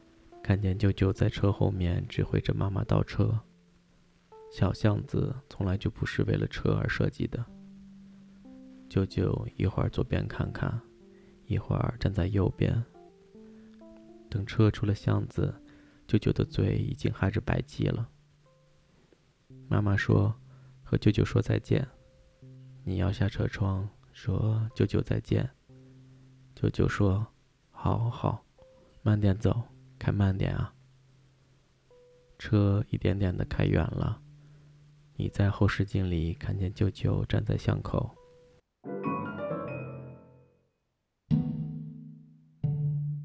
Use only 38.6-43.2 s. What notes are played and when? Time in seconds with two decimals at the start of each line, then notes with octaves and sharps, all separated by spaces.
38.84 D3 G3 F4 B4
39.04 G1 G#2 B5 C#6 D#7
39.25 F6
39.38 D5
39.50 G1 D#3 E3 C5 C#5 E6
39.64 F1 D#7
41.31 D#3 A3 B3
42.64 D3